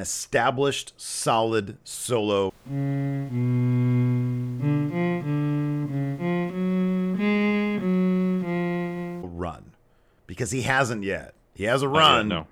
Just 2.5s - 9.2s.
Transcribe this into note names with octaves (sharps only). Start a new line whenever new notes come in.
C#3
B2
D3
F3
D3
C#3
F3
F#3
G#3
F#3
F3